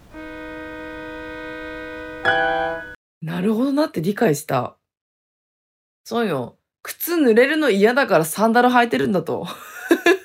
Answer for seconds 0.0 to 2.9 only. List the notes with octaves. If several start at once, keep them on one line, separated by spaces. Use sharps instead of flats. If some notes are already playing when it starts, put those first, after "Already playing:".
D#4 B4
E3 G5 F#6 G#6